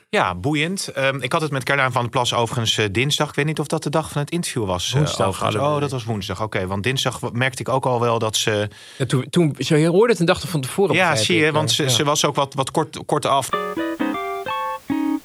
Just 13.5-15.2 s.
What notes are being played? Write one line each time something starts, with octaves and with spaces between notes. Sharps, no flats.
F#3 G#4 D5 D6
E4 B4 D5 D#5
G#3 B3 C#4 D#4 C5
G4 F5 D6
C5 A5 C#6
C#4 D#4